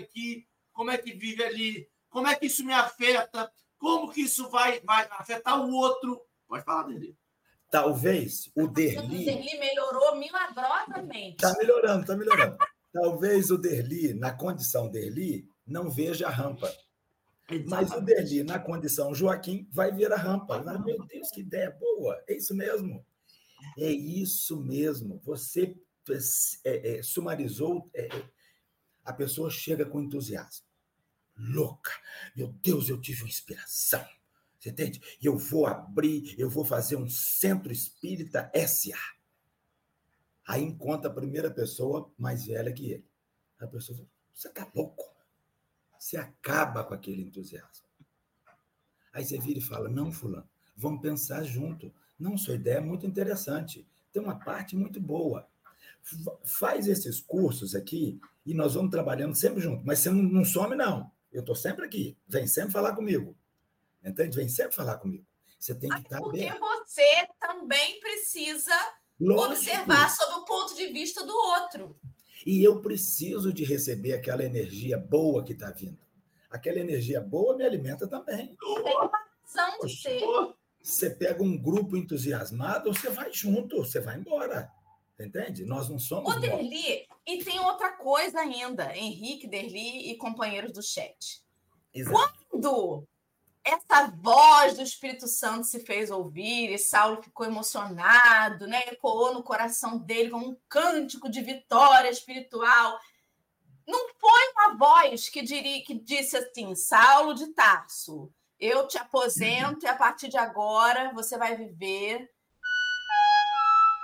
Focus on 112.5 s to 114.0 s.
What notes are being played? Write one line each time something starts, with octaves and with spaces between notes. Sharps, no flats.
F#6
G#5
E6